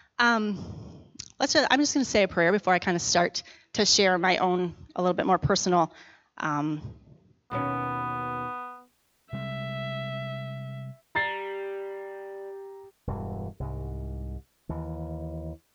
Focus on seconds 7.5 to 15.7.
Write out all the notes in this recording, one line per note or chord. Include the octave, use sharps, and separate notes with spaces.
D#2 B2 B3 C#4
C3 G3 G#3 E5
G3 A#5 A6 C7
E1 G2 E3
C2 G#2
D#2 E3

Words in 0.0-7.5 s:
um, let's. Just, I'm just going to say a prayer before I kind of start to share my own a little bit more personal um,